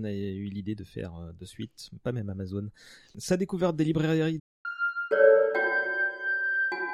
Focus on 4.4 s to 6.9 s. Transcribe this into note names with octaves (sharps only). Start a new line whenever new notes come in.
F6
A4 A#4 C#5 D5
F#4 G5 G6
F#4 G#5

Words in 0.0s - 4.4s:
n'a eu l'idée de faire euh, de suite, pas même Amazon. Sa découverte des librairies